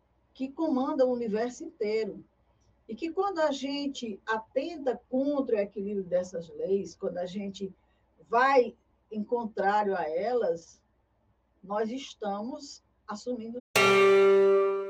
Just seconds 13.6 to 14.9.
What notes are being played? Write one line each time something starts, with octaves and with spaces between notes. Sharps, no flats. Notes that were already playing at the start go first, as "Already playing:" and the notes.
G3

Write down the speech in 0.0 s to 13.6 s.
que comandam o universo inteiro. E que quando a gente atenta contra o equilíbrio dessas leis, quando a gente vai em contrário a elas, nós estamos assumindo